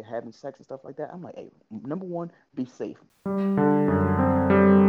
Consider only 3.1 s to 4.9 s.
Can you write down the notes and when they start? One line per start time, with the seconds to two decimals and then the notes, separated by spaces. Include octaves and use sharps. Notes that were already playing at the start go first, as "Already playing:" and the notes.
3.26 G3
3.57 D3
3.88 F#2
4.19 C4
4.50 G3